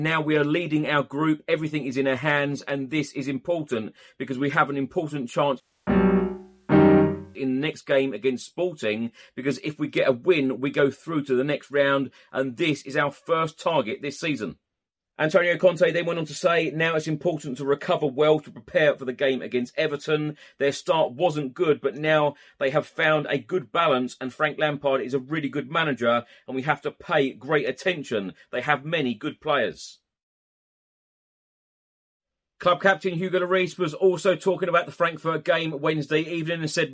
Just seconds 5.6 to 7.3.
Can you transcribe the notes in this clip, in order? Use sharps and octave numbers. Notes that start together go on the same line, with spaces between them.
B1 B2 G3
F#2 D#3 G3 D#4 G4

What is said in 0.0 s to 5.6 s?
Now we are leading our group. Everything is in our hands, and this is important because we have an important chance